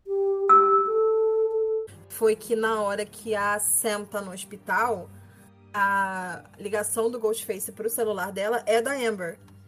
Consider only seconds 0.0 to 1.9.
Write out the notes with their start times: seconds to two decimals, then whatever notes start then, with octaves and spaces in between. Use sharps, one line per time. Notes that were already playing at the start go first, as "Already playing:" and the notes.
0.07 G4
0.49 G4 E6
0.87 A4
1.52 A4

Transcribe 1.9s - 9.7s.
foi que na hora que a Sam tá no hospital, a ligação do Ghostface pro celular dela é da Amber.